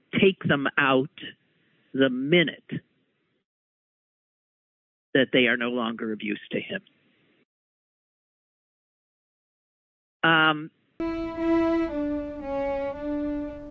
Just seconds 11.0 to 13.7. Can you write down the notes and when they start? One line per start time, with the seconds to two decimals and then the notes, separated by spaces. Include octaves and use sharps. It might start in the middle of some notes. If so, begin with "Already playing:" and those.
Already playing: E4
11.39 E4
11.91 D4
12.43 C#4
12.95 D4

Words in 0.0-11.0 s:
take them out the minute that they are no longer of use to him. Um,